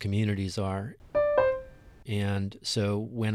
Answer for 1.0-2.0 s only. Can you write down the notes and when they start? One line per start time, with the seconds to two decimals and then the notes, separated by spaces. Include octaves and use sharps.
1.15 D5
1.38 C5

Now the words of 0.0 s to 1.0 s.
communities are.